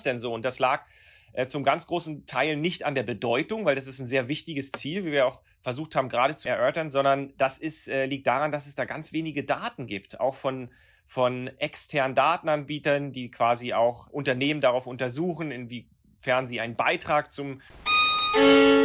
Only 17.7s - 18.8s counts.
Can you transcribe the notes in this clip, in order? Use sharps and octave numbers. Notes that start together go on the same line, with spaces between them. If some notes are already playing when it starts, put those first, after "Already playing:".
D#6
C#4 A4